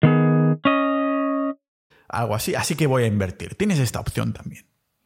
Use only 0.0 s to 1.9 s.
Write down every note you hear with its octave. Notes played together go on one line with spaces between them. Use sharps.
D#3 B3 G#4
C#4 D#5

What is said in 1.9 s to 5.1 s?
algo así, así que voy a invertir. Tienes esta opción también.